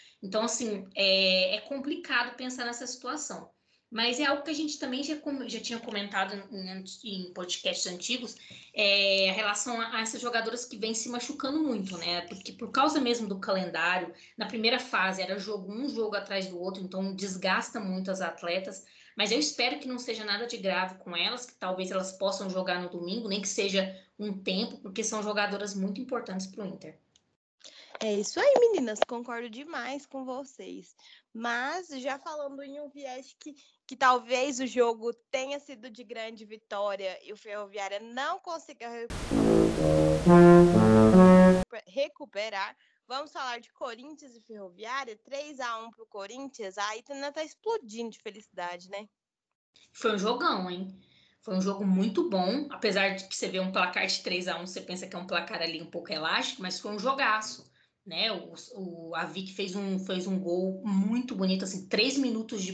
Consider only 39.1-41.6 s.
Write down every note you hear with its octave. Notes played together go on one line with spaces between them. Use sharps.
A1
D#2
F3
A2
F#3